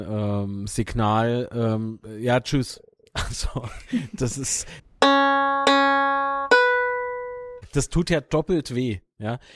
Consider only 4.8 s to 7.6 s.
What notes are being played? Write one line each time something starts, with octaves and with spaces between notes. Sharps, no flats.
C#4
C#4
B4